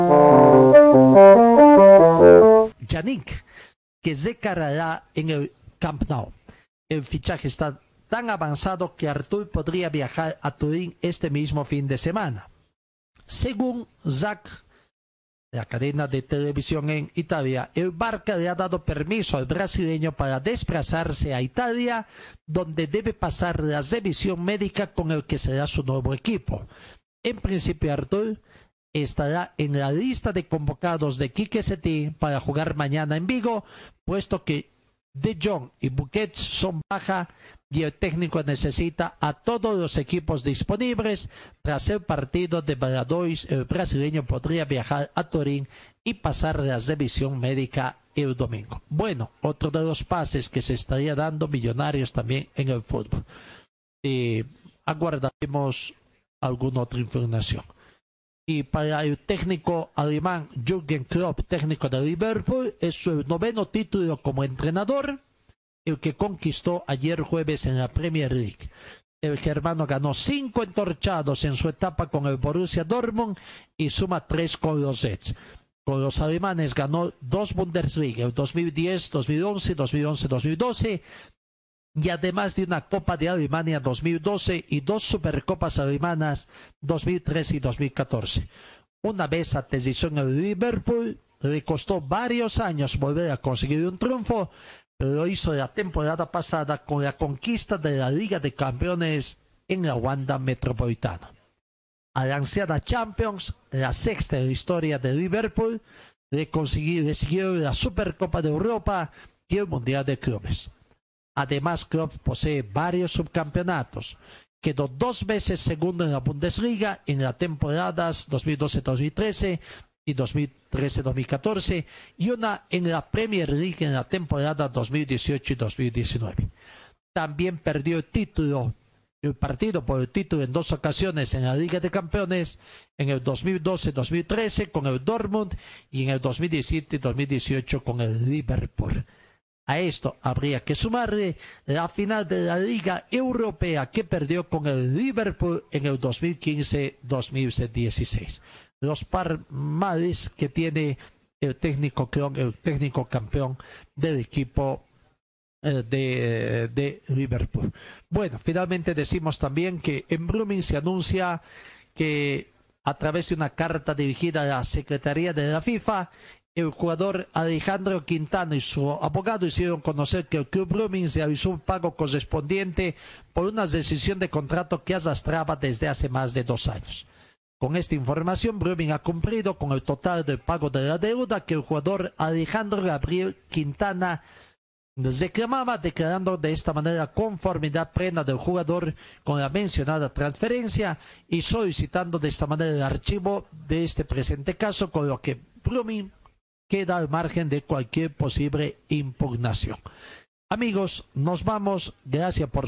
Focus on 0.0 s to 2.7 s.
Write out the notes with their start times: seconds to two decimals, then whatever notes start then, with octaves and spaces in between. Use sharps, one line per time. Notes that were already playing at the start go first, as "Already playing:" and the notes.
Already playing: F3
0.09 D3
0.30 C3
0.52 C3
0.73 D4
0.93 C3
1.14 G3
1.36 A#3
1.57 D4
1.77 G3
1.99 E3
2.19 F2
2.41 A3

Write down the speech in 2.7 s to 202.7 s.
Yannick que se cargará en el Camp Nou. El fichaje está tan avanzado que Artur podría viajar a Turín este mismo fin de semana. Según Zach, la cadena de televisión en Italia, el Barca le ha dado permiso al brasileño para desplazarse a Italia, donde debe pasar la revisión médica con el que será su nuevo equipo. En principio, Artur estará en la lista de convocados de Quique Setién para jugar mañana en Vigo, puesto que De Jong y Buquets son baja y el técnico necesita a todos los equipos disponibles. Tras el partido de Baladois, el brasileño podría viajar a Turín y pasar la revisión médica el domingo. Bueno, otro de los pases que se estaría dando millonarios también en el fútbol. Y aguardaremos alguna otra información. Y para el técnico alemán Jürgen Klopp, técnico de Liverpool, es su noveno título como entrenador, el que conquistó ayer jueves en la Premier League. El germano ganó cinco entorchados en su etapa con el Borussia Dortmund y suma tres con los Jets. Con los alemanes ganó dos Bundesliga, el 2010, 2011, 2011, 2012 y además de una Copa de Alemania 2012 y dos Supercopas alemanas 2013 y 2014. Una vez aterrizó en el Liverpool, le costó varios años volver a conseguir un triunfo, pero lo hizo la temporada pasada con la conquista de la Liga de Campeones en la Wanda Metropolitana. A la anciana Champions, la sexta en la historia de Liverpool, le, le siguió la Supercopa de Europa y el Mundial de Clubes. Además, Klopp posee varios subcampeonatos. Quedó dos veces segundo en la Bundesliga en las temporadas 2012-2013 y 2013-2014 y una en la Premier League en la temporada 2018 y 2019. También perdió el título, el partido por el título en dos ocasiones en la Liga de Campeones, en el 2012-2013 con el Dortmund y en el 2017-2018 con el Liverpool. A esto habría que sumarle la final de la Liga Europea que perdió con el Liverpool en el 2015-2016. Los par males que tiene el técnico, el técnico campeón del equipo eh, de, de, Liverpool. Bueno, finalmente decimos también que en Blooming se anuncia que a través de una carta dirigida a la Secretaría de la FIFA, el jugador Alejandro Quintana y su abogado hicieron conocer que el Club Blooming realizó un pago correspondiente por una decisión de contrato que arrastraba desde hace más de dos años. Con esta información, Blooming ha cumplido con el total del pago de la deuda que el jugador Alejandro Gabriel Quintana reclamaba, declarando de esta manera conformidad plena del jugador con la mencionada transferencia y solicitando de esta manera el archivo de este presente caso, con lo que Blooming queda al margen de cualquier posible impugnación. Amigos, nos vamos. Gracias por